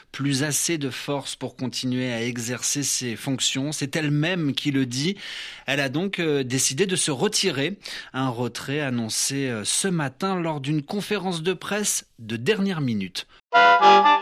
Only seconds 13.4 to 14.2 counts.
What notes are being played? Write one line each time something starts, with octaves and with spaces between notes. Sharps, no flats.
B4 F5
G3 G#5 D6
A5 D6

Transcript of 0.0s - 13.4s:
plus assez de force pour continuer à exercer ses fonctions. C'est elle-même qui le dit. Elle a donc euh, décidé de se retirer. Un retrait annoncé euh, ce matin lors d'une conférence de presse de dernière minute.